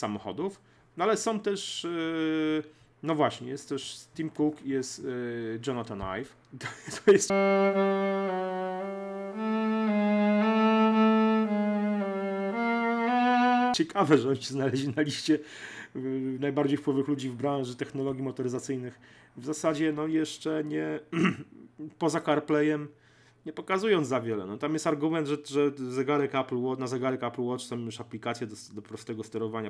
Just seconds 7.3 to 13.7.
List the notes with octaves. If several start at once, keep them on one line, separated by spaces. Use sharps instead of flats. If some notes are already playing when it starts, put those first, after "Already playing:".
Already playing: G3
G3
F#3
G3
A3
G#3
A3
A3
G#3
G3
A#3
B3